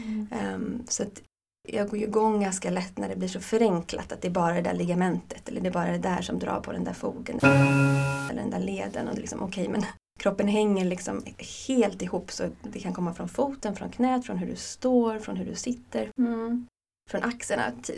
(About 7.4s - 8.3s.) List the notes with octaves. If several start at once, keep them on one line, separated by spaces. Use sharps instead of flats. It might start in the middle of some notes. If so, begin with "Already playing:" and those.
C#3 C#4 F6 D#7 E7